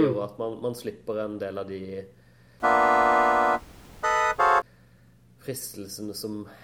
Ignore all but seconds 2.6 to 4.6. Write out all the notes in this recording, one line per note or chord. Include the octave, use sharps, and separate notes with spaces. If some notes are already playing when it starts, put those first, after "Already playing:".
A#3 B3 D4 F4 B4 E5
A4 B4 D#5 B5 D#6 F#6
F#4 G#4 A4 C5 C#5 F5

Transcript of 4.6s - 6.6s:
fristelsene som